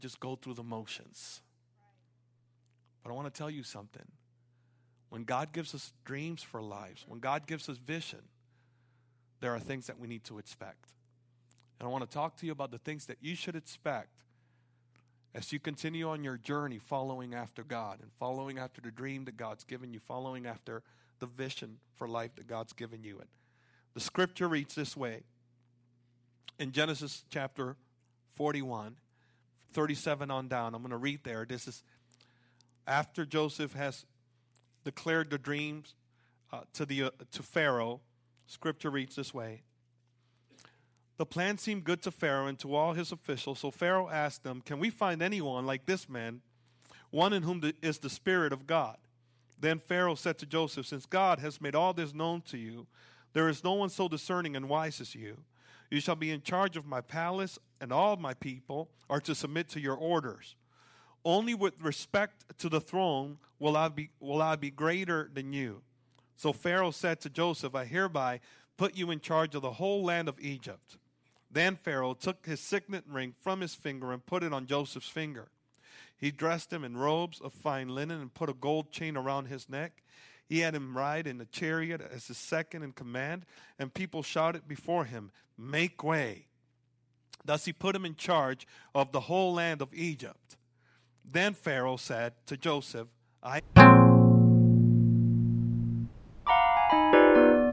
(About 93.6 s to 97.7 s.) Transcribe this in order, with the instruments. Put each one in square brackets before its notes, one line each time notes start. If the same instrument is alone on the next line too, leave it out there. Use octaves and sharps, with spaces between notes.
[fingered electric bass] A#2 F3 [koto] F#3 G#3 C4
[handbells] F5 F#5 A#5 B5 D6
G#5
D#4 D#5 G#5 B5
D#4 F4 G4 B4 C5 D5
B3 D5